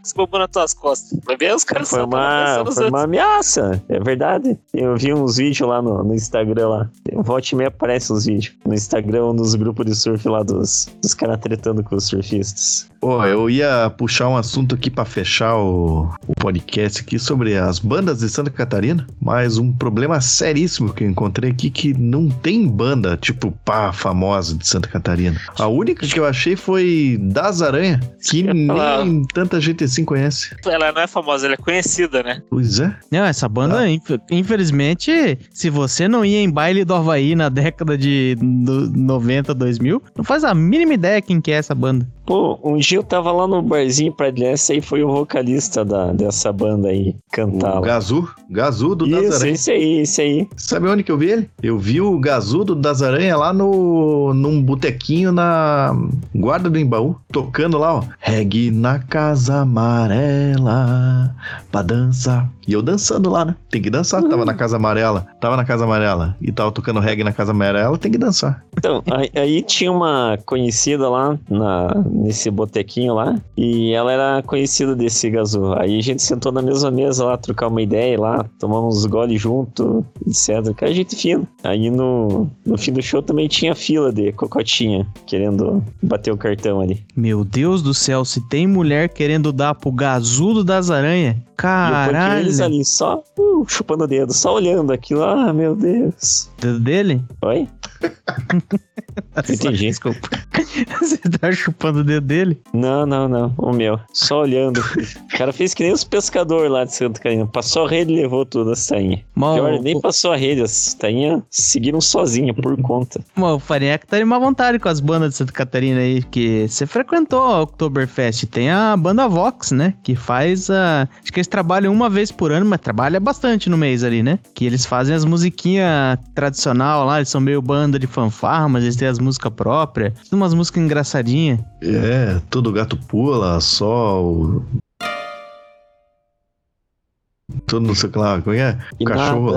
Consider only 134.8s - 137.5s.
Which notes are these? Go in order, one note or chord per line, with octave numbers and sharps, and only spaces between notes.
D5 D#5 F5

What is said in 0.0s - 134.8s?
esse bambu nas tuas costas. Vai ver os caras Foi uma, foi uma ameaça, é verdade. Eu vi uns vídeos lá no, no Instagram lá. Volte e meia aparece os vídeos. No Instagram ou nos grupos de surf lá dos, dos caras tretando com os surfistas. Pô, eu ia puxar um assunto aqui pra fechar o, o podcast aqui sobre as bandas de Santa Catarina, mas um problema seríssimo que eu encontrei aqui que não tem banda, tipo, pá, famosa de Santa Catarina. A única que eu achei foi Das Aranha, que ia tanta gente assim conhece. Ela não é famosa, ela é conhecida, né? Pois é. Não, essa banda, Ah. inf- infelizmente, se você não ia em baile do Havaí na década de no- 90, 2000, não faz a mínima ideia quem que é essa banda. Pô, um dia eu tava lá no barzinho pra Dessa e foi o vocalista da, dessa banda aí cantar O. Gazu, Gazu do Das Isso, Aranha. esse aí, esse aí. Sabe onde que eu vi ele? Eu vi o Gazudo das Aranha lá no num botequinho na Guarda do Embaú, tocando lá, ó. Regue na casa amarela, pra dançar. E eu dançando lá, né? Tem que dançar. Tava na Casa Amarela. Tava na Casa Amarela. E tava tocando reggae na Casa Amarela, tem que dançar. Então, aí, aí tinha uma conhecida lá na, nesse botequinho lá, e ela era conhecida desse gazu. Aí a gente sentou na mesma mesa lá, trocar uma ideia lá, tomamos uns goles junto, etc. Que a gente fina. Aí no, no fim do show também tinha fila de cocotinha, querendo bater o cartão ali. Meu Deus do céu, se tem mulher querendo dar pro gazudo das aranhas, caralho. Eles ali só uh, chupando o dedo, só olhando aquilo. Ah, meu Deus. Dedo dele? Oi? Entendi. Desculpa. Você tá chupando o dedo dele? Não, não, não. O meu. Só olhando. O cara fez que nem os pescadores lá de Santa Catarina. Passou a rede e levou tudo as tainhas. Mal, Pior, nem passou a rede. As tainhas seguiram sozinha por conta. mal, o Farinhaque tá de má vontade com as bandas de Santa Catarina aí, que você frequentou a Oktoberfest. Tem a banda Vox, né? Que faz a. Acho que eles trabalham uma vez por ano, mas trabalha bastante no mês ali, né? Que eles fazem as musiquinhas tradicional lá, eles são meio banda de fanfarra, mas eles têm as músicas próprias. Tudo umas músicas engraçadinhas. É, todo gato pula, sol,